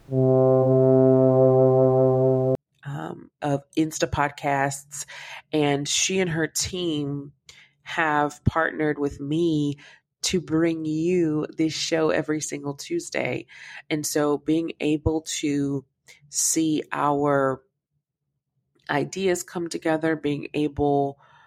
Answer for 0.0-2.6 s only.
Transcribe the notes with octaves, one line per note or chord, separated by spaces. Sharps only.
C3
C3